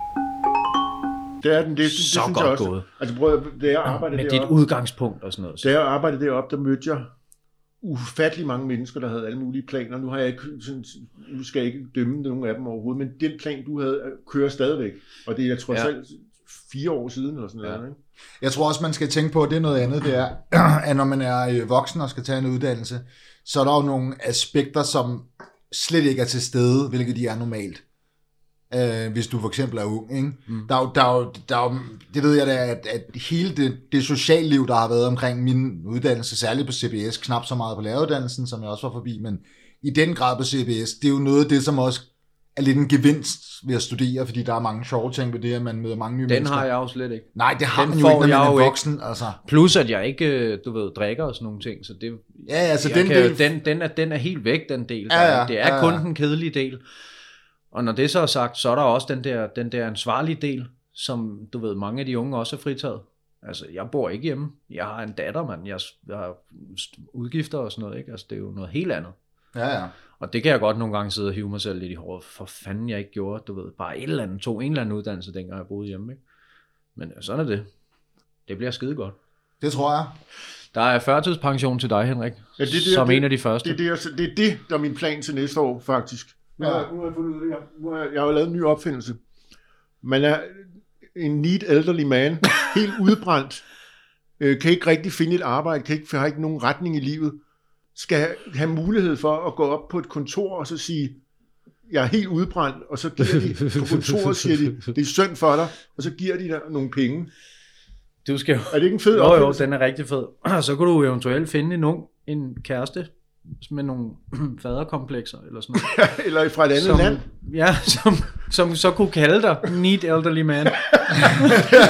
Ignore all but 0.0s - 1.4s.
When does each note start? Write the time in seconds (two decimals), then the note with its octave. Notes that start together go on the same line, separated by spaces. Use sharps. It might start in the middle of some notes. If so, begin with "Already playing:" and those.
Already playing: G#5
0.16 C#4
0.44 G#4 G#5
0.55 A#5
0.65 C6
0.74 C#4 C#6
1.04 C#4